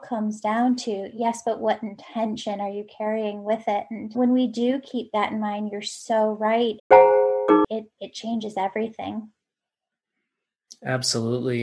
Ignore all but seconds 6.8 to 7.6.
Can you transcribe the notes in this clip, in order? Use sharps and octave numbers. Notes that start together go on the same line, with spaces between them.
G#4 C5 F#5 G#5 A#5
D#4 G#4 A#4 D6